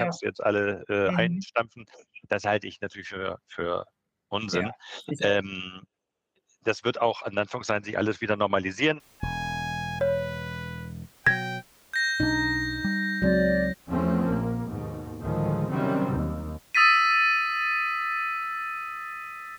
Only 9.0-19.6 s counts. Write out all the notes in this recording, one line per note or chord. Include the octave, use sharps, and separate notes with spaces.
E1 G#5
B4 C#5
B2 F#3 G5 G#6 A#6
G6 A#6
B1 D4 D#4
G3
C#2 F#3 G#3 C4 D5
E2 F3 A3 C4 C#4
A#1 A#3
D#2 G#2 B2
D2 A2 D#3 F3 G#3
C3 D#3 F#3 G3 C4 C#4
D#2
D#6 E6 A6 B6 D#7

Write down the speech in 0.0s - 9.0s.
kannst du jetzt alle äh, mhm. einstampfen. Das halte ich natürlich für, für Unsinn. Ja. Ähm, das wird auch in Anführungszeichen sich alles wieder normalisieren.